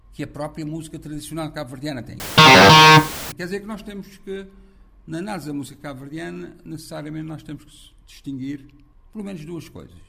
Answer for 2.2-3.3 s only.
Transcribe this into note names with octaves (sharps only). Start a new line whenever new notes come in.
D#3
C3
F#2
G2
D#3